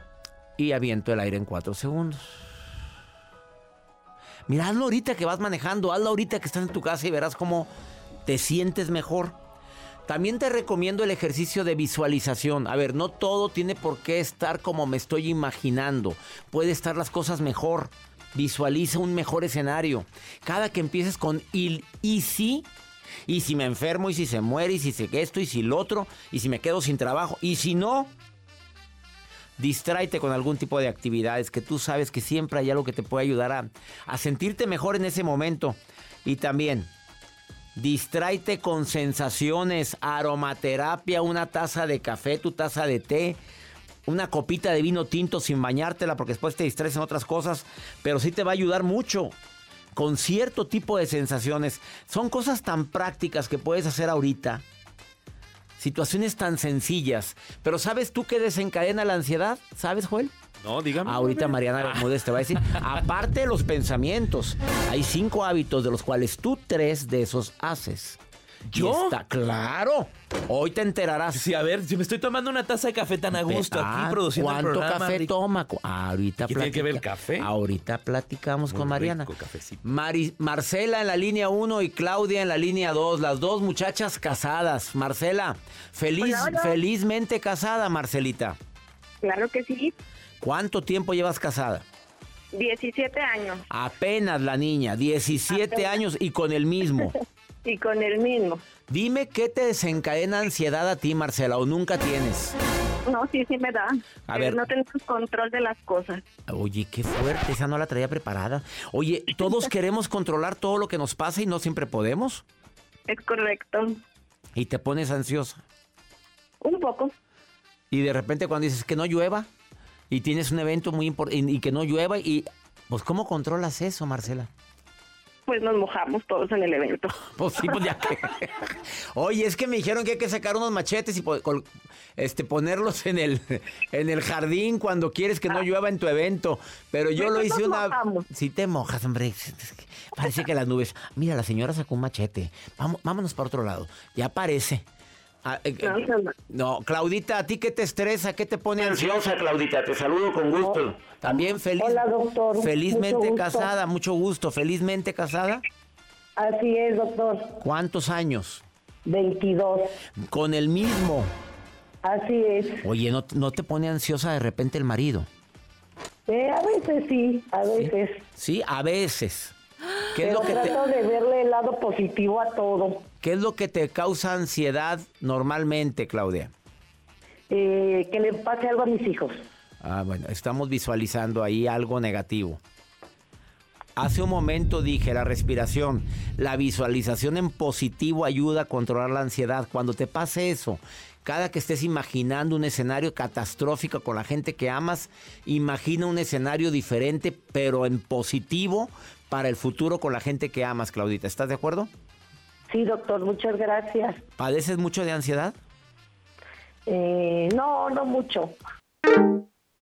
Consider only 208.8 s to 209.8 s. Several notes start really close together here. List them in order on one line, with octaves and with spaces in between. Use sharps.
D#4 A4 A#4 G4 G#3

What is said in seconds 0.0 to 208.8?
y aviento el aire en cuatro segundos. Mira, hazlo ahorita que vas manejando, hazlo ahorita que estás en tu casa y verás cómo te sientes mejor. También te recomiendo el ejercicio de visualización. A ver, no todo tiene por qué estar como me estoy imaginando. Puede estar las cosas mejor. Visualiza un mejor escenario. Cada que empieces con il y si, y si me enfermo, y si se muere, y si se esto, y si lo otro, y si me quedo sin trabajo, y si no, distráete con algún tipo de actividades que tú sabes que siempre hay algo que te puede ayudar a, a sentirte mejor en ese momento. Y también Distráete con sensaciones, aromaterapia, una taza de café, tu taza de té, una copita de vino tinto sin bañártela porque después te distraes en otras cosas, pero sí te va a ayudar mucho con cierto tipo de sensaciones. Son cosas tan prácticas que puedes hacer ahorita. Situaciones tan sencillas. Pero ¿sabes tú qué desencadena la ansiedad? ¿Sabes, Joel? No, dígame. Ahorita Mariana Bermúdez te va a decir, aparte de los pensamientos, hay cinco hábitos de los cuales tú tres de esos haces. ¿Yo? está claro. Hoy te enterarás. Sí, a ver, si me estoy tomando una taza de café tan a gusto aquí Ah, produciendo el ¿Cuánto programa, café rico. toma? Ahorita ¿Qué tiene que ver el café? Ahorita platicamos Muy con Mariana. rico cafecito. Mari- Marcela en la línea 1 y Claudia en la línea 2. Las dos muchachas casadas. Marcela, feliz, Hola, hola. felizmente casada, Marcelita. Claro que sí. ¿Cuánto tiempo llevas casada? 17 años Apenas la niña, 17 Apenas. años y con el mismo. y con el mismo. Dime qué te desencadena ansiedad a ti, Marcela, o nunca tienes. No, sí, sí me da. A Pero ver. No tenemos control de las cosas. Oye, qué fuerte, esa no la traía preparada. Oye, todos queremos controlar todo lo que nos pasa y no siempre podemos. Es correcto. Y te pones ansiosa. Un poco. Y de repente cuando dices que no llueva y tienes un evento muy importante y que no llueva y pues ¿cómo controlas eso, Marcela? pues nos mojamos todos en el evento. Pues sí, pues ya que. Oye, es que me dijeron que hay que sacar unos machetes y este, ponerlos en el, en el jardín cuando quieres que no llueva en tu evento. Pero yo Pues lo hice una. mojamos. Si te mojas, hombre. Parece que las nubes. Mira, la señora sacó un machete. Vamos, vámonos para otro lado. Ya parece. Ah, eh, No, eh, no, Claudita, ¿a ti qué te estresa? ¿Qué te pone ansiosa, Claudita? Te saludo con gusto. También feliz. Hola, doctor. Felizmente Mucho casada, mucho gusto. Felizmente casada. Así es, doctor. ¿Cuántos años? 22. Con el mismo. Así es. Oye, ¿no, no te pone ansiosa de repente el marido? Eh, a veces sí, a veces. Sí, a veces. ¿Qué es, Pero lo que te, trato de verle el lado positivo a todo. ¿Qué es lo que te causa ansiedad normalmente, Claudia? Eh, que le pase algo a mis hijos. Ah, bueno, estamos visualizando ahí algo negativo. Hace un momento dije la respiración, la visualización en positivo ayuda a controlar la ansiedad. Cuando te pase eso, cada que estés imaginando un escenario catastrófico con la gente que amas, imagina un escenario diferente, pero en positivo para el futuro con la gente que amas, Claudita. ¿Estás de acuerdo? Sí, doctor, muchas gracias. ¿Padeces mucho de ansiedad? Eh, no, no mucho.